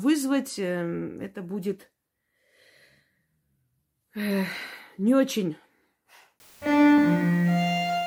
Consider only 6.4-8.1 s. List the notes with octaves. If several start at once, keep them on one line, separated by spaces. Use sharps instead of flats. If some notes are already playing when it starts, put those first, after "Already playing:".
D4
F3
F5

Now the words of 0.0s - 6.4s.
вызвать, э, это будет не очень